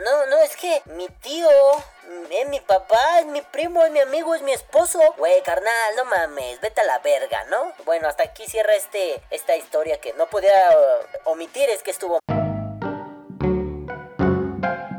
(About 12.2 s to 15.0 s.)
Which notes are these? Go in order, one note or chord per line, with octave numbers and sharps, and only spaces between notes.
G#1 D#3 A#3 E5
D4 G4 A#4
D2 F#3
B4 F#5
C#2 F#2 C4 F#4 G#4 F#5
C5 F5 G5 G#5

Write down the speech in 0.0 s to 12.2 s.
No, no, es que mi tío, es mi papá, es mi primo, es mi amigo, es mi esposo. Güey, carnal, no mames, vete a la verga, ¿no? Bueno, hasta aquí cierra este, esta historia que no podía uh, omitir, es que estuvo